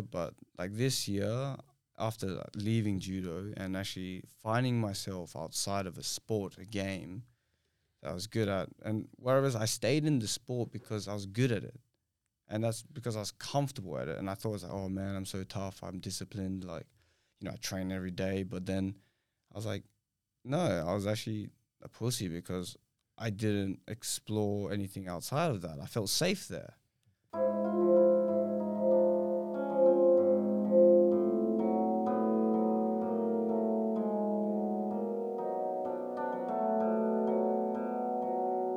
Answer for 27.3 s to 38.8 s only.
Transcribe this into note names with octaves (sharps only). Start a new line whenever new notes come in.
G#2 E4
F4
F3
E4
G#2 E4
D#4
F3
D4
G#2
C#4
F3
C4
G#2
F3
A2
F#3
A2 B3
F#3
A2 A#3
F#3 A3
A2 G#3
F#3
B2 A#3
F#3 D#4
B2 D4
D4
F#3
A3
B2
F#3
B2
F#3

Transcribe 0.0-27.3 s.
But like this year, after leaving judo and actually finding myself outside of a sport, a game that I was good at, and whereas I stayed in the sport because I was good at it, and that's because I was comfortable at it, and I thought was like, oh man, I'm so tough, I'm disciplined, like, you know, I train every day. But then I was like, no, I was actually a pussy because I didn't explore anything outside of that. I felt safe there,